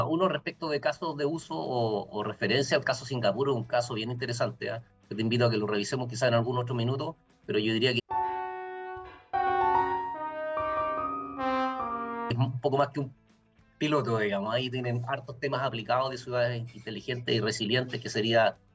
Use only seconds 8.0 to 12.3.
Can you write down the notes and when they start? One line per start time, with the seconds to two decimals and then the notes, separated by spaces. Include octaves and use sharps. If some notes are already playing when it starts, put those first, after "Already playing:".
8.10 F#4 A5
9.33 F#4 G5
9.47 G5
9.61 A5
9.75 A#5
10.15 D#4
10.57 D6
10.77 D6
10.97 D#6
11.38 C4
11.79 A#3 D6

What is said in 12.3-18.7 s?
es un poco más que un piloto, digamos. Ahí tienen hartos temas aplicados de ciudades inteligentes y resilientes, que sería